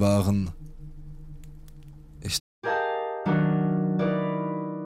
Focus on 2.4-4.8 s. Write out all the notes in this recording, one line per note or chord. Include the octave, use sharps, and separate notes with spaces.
G4 G#4 A#4 D#5 F5 A5
D#3 F#3 A3 D4 F#4 A#4
D#4 E4 A#4 B4 D5